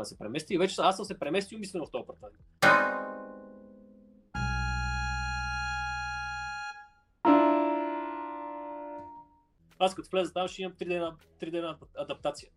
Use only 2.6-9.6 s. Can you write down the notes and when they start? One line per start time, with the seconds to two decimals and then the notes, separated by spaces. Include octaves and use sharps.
2.62 G3 G#3 B3 C4 D#4 F#4
4.35 B1 G3 G#5 F6
7.25 D4 E4 F4 A#5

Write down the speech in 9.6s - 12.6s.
Аз като влеза там ще имам 3 дена, 3 дена адаптация.